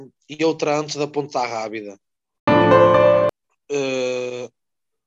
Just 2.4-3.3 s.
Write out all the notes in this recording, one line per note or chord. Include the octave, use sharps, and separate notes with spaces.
A2 F3 D4
C5
D5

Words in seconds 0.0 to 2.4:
e outra antes da Ponta à Rábida.